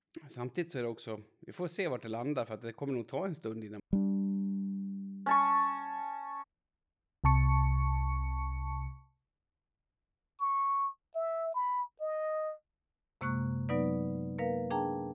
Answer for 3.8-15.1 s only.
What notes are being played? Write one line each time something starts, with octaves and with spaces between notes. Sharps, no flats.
G3 D4
C#4 A5 C#6
C2 C3 A5 C#6 C#7
C#6
E5
B5
D#5
F#2 C3 G#3 A#3 C#6 F#6
F#3 B3 D#4 B4 D5
A#3 A#4 B4 F5
D4 G#4 G5 A5 A#5